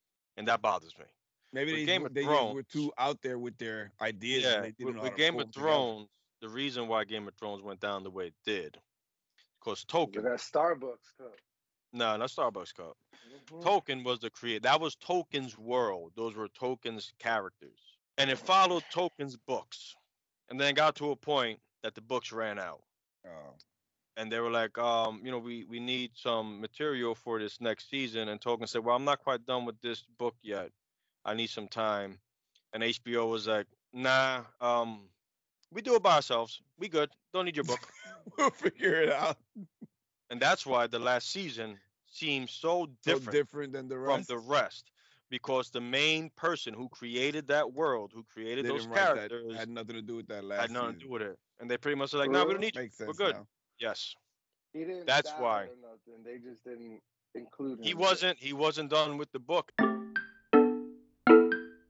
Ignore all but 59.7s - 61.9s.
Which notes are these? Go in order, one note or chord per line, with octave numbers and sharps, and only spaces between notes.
A3 C4 G4 A6
G6
B3 D4 A4
B3 E4 A4 F6
G6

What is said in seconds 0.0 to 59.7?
and that bothers me. Maybe with they, Game of they just were Thrones- too out there with their ideas. yeah, and they didn't with, know with Game of them together. Thrones, the reason why Game of Thrones went down the way it did, because Look Tolkien, that Starbucks cup. no, not Starbucks cup. Mhm. Tolkien was the creator. That was Tolkien's world. Those were Tolkien's characters. And it followed Tolkien's books. And then got to a point that the books ran out. Oh. And they were like, um, you know, we, we need some material for this next season. And Tolkien said, Well, I'm not quite done with this book yet. I need some time. And HBO was like, nah, um, we do it by ourselves. We good. Don't need your book. we'll figure it out. and that's why the last season seems so So different different than the from rest. the rest because the main person who created that world, who created They those didn't that. characters, had nothing to do with that last. Season. Had nothing to do with it. And they pretty much are like, no, we don't need you. Makes We're good. now. Yes. He didn't. That's why. or nothing. They just didn't include. He wasn't he wasn't done with the book.